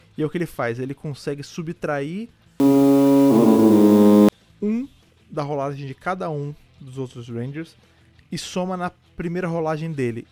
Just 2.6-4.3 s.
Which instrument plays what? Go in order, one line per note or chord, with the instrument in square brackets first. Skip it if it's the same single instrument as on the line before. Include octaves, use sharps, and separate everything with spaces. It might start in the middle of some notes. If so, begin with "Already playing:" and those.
Already playing: [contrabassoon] C#3
A2
A#2
A2
A2
G#2